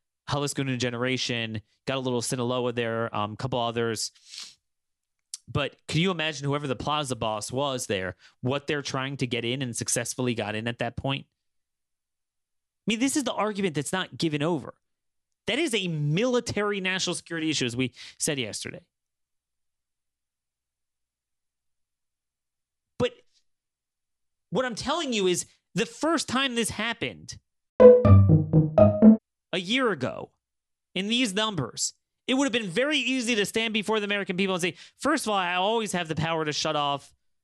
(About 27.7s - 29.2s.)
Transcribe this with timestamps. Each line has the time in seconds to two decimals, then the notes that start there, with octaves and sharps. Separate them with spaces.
27.80 A3 B4
28.05 G2 D5
28.29 D#3
28.53 D#3
28.78 G#2 D#5
29.02 A3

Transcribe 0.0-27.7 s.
Jalisco New Generation, got a little Sinaloa there, a um, couple others. But can you imagine whoever the plaza boss was there, what they're trying to get in and successfully got in at that point? I mean, this is the argument that's not given over. That is a military national security issue, as we said yesterday. But what I'm telling you is the first time this happened